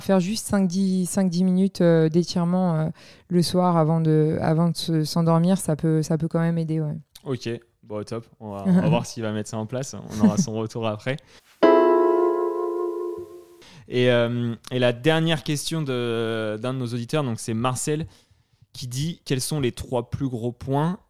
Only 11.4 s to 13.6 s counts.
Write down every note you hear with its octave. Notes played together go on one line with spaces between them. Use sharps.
C4 E4 F4 G#4 A4 B5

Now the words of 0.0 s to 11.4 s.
faire juste 5-10 minutes d'étirement le soir avant de, avant de s'endormir, ça peut, ça peut quand même aider. Ouais. Ok, Bon, top. On va, voir s'il va mettre ça en place. On aura son retour après.